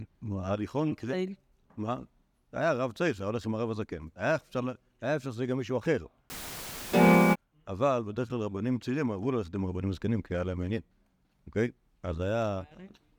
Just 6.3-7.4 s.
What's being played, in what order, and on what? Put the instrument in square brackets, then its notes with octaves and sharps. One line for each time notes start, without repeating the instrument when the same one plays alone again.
[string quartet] F3 G#3 [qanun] G3 A#3 B3